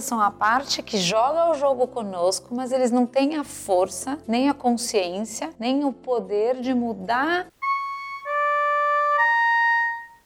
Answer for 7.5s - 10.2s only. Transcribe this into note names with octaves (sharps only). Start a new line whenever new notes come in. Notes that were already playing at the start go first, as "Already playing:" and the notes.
C#6
D5
A#5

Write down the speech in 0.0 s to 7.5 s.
são a parte que joga o jogo conosco, mas eles não têm a força, nem a consciência, nem o poder de mudar